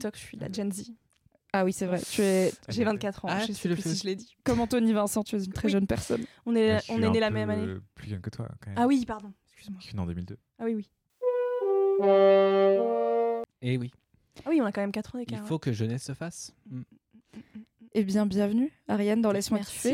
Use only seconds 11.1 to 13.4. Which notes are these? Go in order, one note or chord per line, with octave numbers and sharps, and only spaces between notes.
B4
G4
G3 D5
A#3